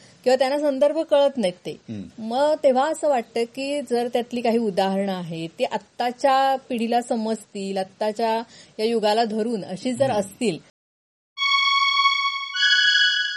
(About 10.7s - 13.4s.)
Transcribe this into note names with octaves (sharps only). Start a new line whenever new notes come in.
C#6
F#6 G#6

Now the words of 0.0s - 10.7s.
किंवा त्यांना संदर्भ कळत नाहीत ते. मग तेव्हा असं वाटतं की जर त्यातली काही उदाहरणं आहेत ती आत्ताच्या पिढीला समजतील आत्ताच्या या युगाला धरून अशी जर असतील.